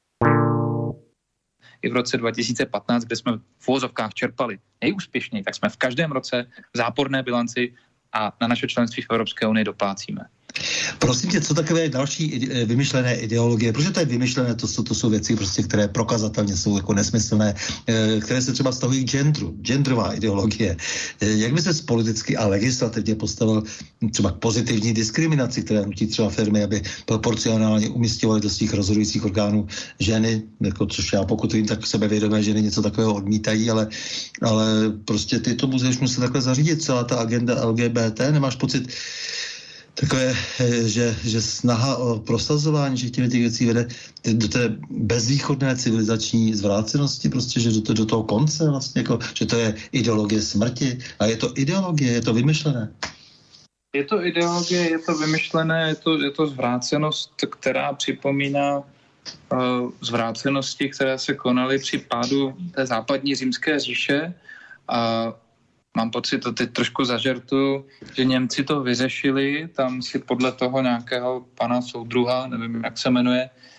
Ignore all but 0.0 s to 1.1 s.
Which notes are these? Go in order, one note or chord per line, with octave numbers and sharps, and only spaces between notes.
A#2 D3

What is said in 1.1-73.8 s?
i v roce 2015, kde jsme v vozovkách čerpali nejúspěšněji, tak jsme v každém roce v záporné bilanci a na naše členství v Evropské unii doplácíme. Prosím tě, co takové další eh, vymyšlené ideologie? Protože to je vymyšlené, to jsou, to jsou věci, prostě, které prokazatelně jsou jako nesmyslné, eh, které se třeba stavují k genderu, genderová ideologie. Eh, jak by se politicky a legislativně postavil třeba k pozitivní diskriminaci, které nutí třeba firmy, aby proporcionálně umistěvaly do svých rozhodujících orgánů ženy, jako, což já pokud vím, tak sebevědomé ženy něco takového odmítají, ale, ale prostě ty to můžeš muset takhle zařídit, celá ta agenda LGBT, nemáš pocit, takové, eh, že, že snaha o prosazování že těch věcí vede do té bezvýchodné civilizační zvrácenosti, prostě, že do, to, do toho konce vlastně, jako, že to je ideologie smrti a je to ideologie, je to vymyšlené. Je to ideologie, je to vymyšlené, je to, je to zvrácenost, která připomíná uh, zvrácenosti, které se konaly při pádu té západní římské říše. A mám pocit, to teď trošku zažertu, že Němci to vyřešili, tam si podle toho nějakého pana soudruha, nevím, jak se jmenuje,